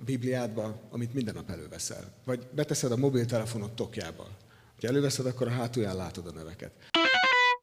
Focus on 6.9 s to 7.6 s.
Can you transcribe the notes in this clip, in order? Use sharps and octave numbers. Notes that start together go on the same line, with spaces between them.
E4
C5
F#5
C5
B4